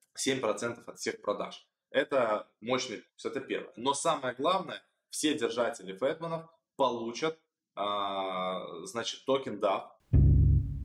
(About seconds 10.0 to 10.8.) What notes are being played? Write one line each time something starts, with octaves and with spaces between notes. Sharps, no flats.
G1 C#2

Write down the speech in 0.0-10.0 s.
от всех продаж. Это мощный плюс, это первое. Но самое главное, все держатели фэтманов получат, а, значит, токен DAP.